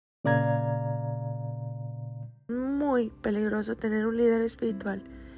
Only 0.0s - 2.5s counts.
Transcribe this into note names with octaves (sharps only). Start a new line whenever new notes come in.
A#2 C#3 D5 F5 A#5 G#6